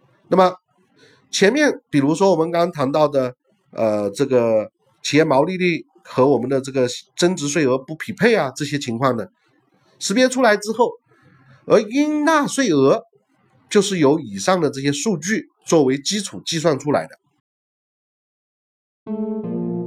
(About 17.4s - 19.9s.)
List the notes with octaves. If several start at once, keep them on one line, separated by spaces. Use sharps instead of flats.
G#3 A3
A#2 F3